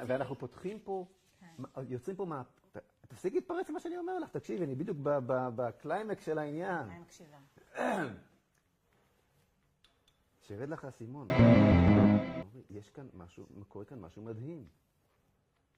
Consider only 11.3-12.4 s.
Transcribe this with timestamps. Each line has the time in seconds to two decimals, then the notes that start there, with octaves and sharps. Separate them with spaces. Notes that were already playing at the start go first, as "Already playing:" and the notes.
Already playing: E2 C3 F3 C4 E4
11.39 A#2
11.55 G#2
11.71 F2
11.87 G#2
11.97 G2
12.03 G#2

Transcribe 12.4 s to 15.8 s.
אורית, יש כאן משהו, קורה כאן משהו מדהים.